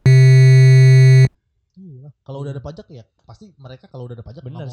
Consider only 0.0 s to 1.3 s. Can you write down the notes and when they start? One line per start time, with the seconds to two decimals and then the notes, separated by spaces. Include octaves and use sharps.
0.06 C3